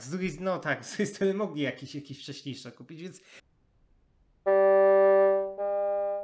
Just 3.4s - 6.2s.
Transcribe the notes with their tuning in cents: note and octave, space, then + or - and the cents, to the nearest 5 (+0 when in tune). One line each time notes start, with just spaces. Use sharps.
G3 -10
G3 +40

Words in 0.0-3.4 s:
Z drugiej, no tak, z drugiej strony mogli jakieś, jakieś wcześniejsze kupić, więc,